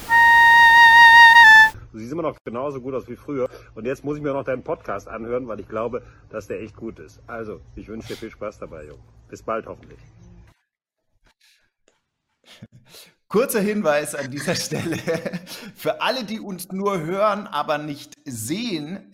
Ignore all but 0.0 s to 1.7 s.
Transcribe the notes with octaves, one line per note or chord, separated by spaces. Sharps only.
A#5
A#5
A5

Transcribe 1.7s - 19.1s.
du siehst immer noch genauso gut aus wie früher. Und jetzt muss ich mir noch deinen Podcast anhören, weil ich glaube, dass der echt gut ist. Also, ich wünsche dir viel Spaß dabei, Junge. Bis bald hoffentlich. Kurzer Hinweis an dieser Stelle für alle, die uns nur hören, aber nicht sehen.